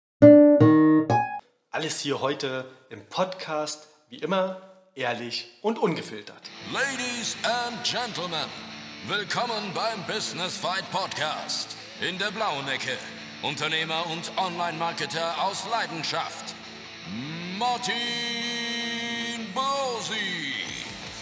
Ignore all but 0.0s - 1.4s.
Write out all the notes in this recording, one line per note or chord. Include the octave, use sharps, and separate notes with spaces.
D4
D#3
G#5